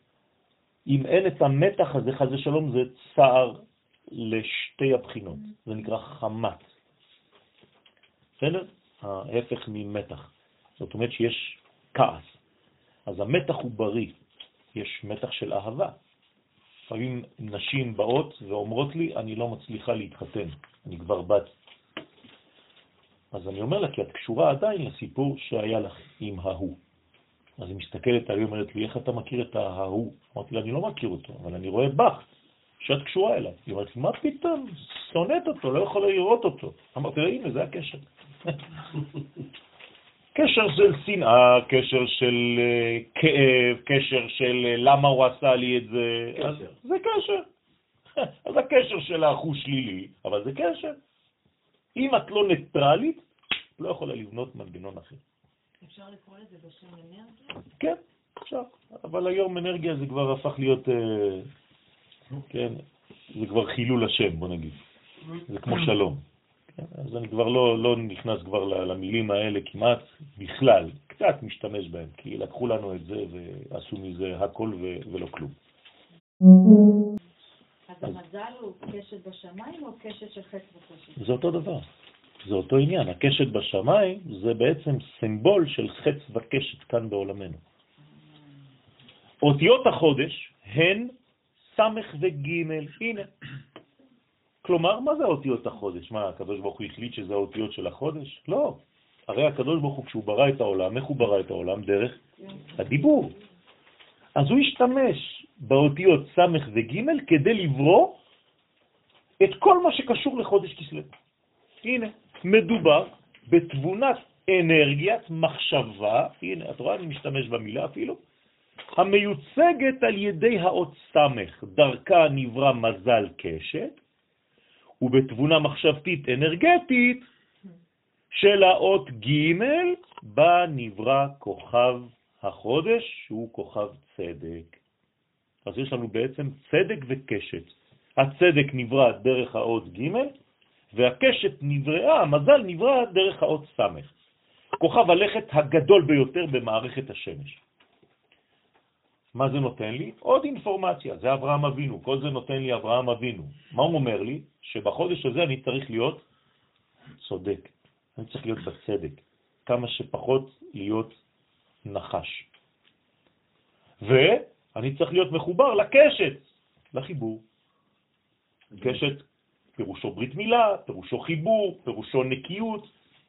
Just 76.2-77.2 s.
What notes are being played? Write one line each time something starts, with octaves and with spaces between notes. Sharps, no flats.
F#3
A3
G#3